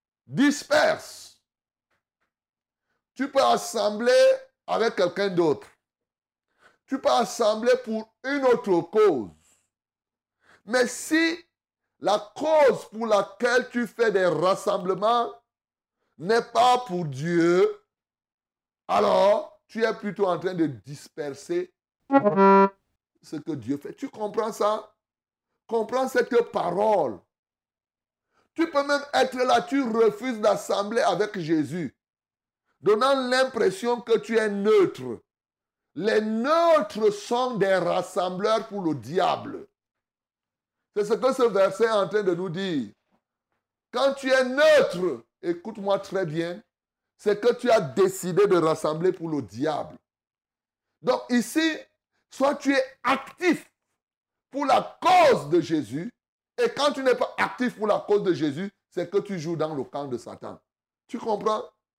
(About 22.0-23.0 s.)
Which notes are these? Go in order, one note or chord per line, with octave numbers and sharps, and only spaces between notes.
C#4
C#3
G#3
D#3
G3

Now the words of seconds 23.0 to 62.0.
ce que Dieu fait. Tu comprends ça? Comprends cette parole. Tu peux même être là, tu refuses d'assembler avec Jésus, donnant l'impression que tu es neutre. Les neutres sont des rassembleurs pour le diable. C'est ce que ce verset est en train de nous dire. Quand tu es neutre, écoute-moi très bien, c'est que tu as décidé de rassembler pour le diable. Donc ici, soit tu es actif pour la cause de Jésus, et quand tu n'es pas actif pour la cause de Jésus, c'est que tu joues dans le camp de Satan. Tu comprends?